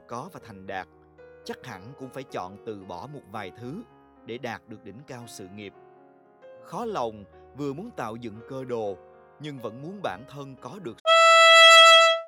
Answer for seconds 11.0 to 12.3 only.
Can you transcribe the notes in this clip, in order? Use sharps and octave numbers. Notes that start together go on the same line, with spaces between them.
E5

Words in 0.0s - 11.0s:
có và thành đạt chắc hẳn cũng phải chọn từ bỏ một vài thứ để đạt được đỉnh cao sự nghiệp khó lòng, vừa muốn tạo dựng cơ đồ, nhưng vẫn muốn bản thân có được